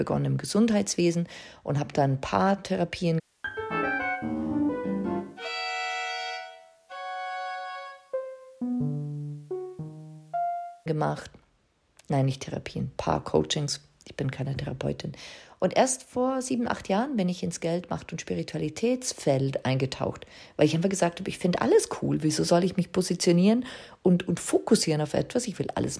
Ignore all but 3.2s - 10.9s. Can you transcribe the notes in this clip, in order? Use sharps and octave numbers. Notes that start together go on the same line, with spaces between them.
G6
A4
A1 D4 G#4 A4
C#4 G5
C5 F#5
D#2 A2
F2 E3
D4
G#1 B4
A1 G3
A1 D#3 G3 A3 F4
A#4 E5 F#5
C#5 F#5
C5
B3
D3
F#4
D#3
F5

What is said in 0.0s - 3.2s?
begonnen im Gesundheitswesen und habe dann Paartherapien